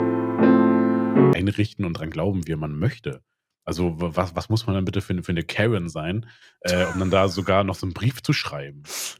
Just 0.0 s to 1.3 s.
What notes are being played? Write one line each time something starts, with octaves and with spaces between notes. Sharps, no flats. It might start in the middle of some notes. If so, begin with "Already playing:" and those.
Already playing: A2 F3 A3 C4
A2 F3 A3 C4
C#3 F#3 A3